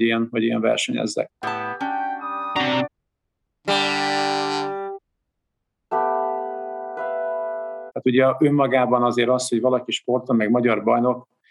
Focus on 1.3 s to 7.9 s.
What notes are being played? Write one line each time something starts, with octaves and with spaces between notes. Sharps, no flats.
A2 B3 G4 A5
C#4 D4 F#4 G5
G3 D#6
C3 D4 F#4 D5 A#5
D3 G3
A3 B3 G4 B4
B4 E5 F5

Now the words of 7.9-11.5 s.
Tehát ugye önmagában azért az, hogy valaki sporton, meg magyar bajnok,